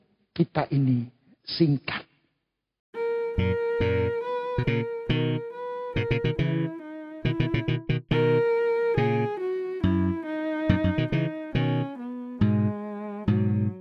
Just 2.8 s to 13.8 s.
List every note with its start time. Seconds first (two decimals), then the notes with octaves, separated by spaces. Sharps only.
2.95 A#4
3.38 F#2 A#2 A#4
3.80 F#2 A#2
4.24 B4
4.58 B2
4.67 A#2 C#3 A#4
5.09 B2 D#3 A#4
5.53 B4
5.96 G#2 B2 A#4
6.11 A#2 C#3
6.24 B2 D#3
6.39 C#3 E3 E4
6.82 D#4
7.25 B2 D#3 E4
7.40 B2 D#3
7.54 A#2 C#3
7.68 B2 D#3
7.89 B2 D#3
8.11 B2 D#3 A#4
8.97 A#2 C#3 G#4
9.40 F#4
9.83 F#2 E4
10.26 D#4
10.69 F#2 A#2
10.84 F#2
10.98 B2 D#3
11.12 C#3 E3 D#4
11.55 B2 D#3 C#4
11.99 B3
12.41 G#2 B2 G#3
13.28 G#2 B2 F#3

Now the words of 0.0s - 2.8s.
kita ini singkat.